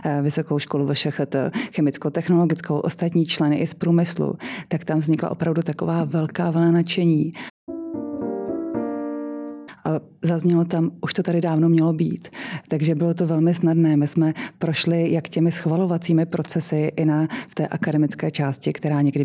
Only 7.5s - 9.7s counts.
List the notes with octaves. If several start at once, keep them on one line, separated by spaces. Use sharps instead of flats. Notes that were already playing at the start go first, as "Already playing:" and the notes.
C#4 E4
A#3 D4
C#4
G3 A#3
C#4 E4
A#3 D4